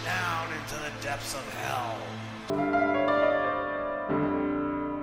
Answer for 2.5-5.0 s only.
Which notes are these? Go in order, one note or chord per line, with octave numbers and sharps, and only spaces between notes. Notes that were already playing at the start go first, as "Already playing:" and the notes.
Already playing: G2 D3 G3 E5
F5
F5
E5
C#5
D5
D#5
C5
F2 D3 G3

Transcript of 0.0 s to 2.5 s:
down into the depths of hell,